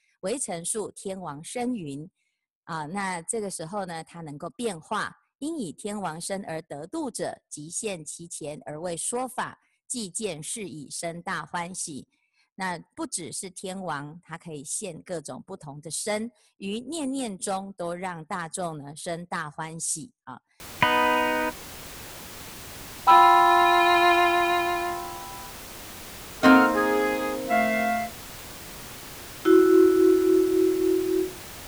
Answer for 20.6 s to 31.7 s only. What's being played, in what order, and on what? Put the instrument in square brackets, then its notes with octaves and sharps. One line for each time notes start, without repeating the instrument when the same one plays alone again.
[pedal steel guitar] B3 D#4 B4
[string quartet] F4 [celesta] G5 B5 E6
[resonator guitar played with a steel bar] A#3 C4 D#4 [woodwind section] A4 F#5 F6
[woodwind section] G#4
A3 E5 F5
[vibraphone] E4 F#4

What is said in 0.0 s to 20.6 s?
微尘数，天王身云。啊，那这个时候呢，他能够变化，因以天王身而得度者，即现其前而为说法，既见是已生大欢喜。那不只是天王，他可以现各种不同的身，于念念中都让大众呢生大欢喜啊。